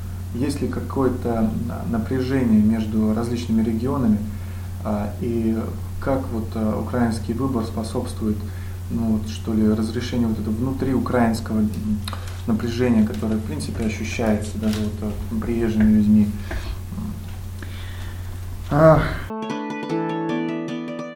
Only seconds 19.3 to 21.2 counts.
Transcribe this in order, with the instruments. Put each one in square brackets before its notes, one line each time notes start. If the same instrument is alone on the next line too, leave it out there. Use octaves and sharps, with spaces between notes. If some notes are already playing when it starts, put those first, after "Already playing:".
Already playing: [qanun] A3
C#5
D4 B4
B4
B4
E3 A4
C#5
B3 D5
E5
B3 D5
D5
D5